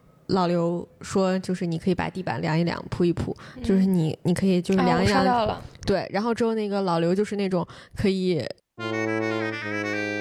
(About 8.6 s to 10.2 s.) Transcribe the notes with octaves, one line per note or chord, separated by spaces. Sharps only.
A2 F4
F#4
E4
F#4
F4
D#4
D4
G#2 D#4
E4
F#4
G4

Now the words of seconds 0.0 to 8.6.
老刘说：“就是你可以把地板量一量，铺一铺，就是你你可以就是量一量，对，然后之后那个老刘就是那种可以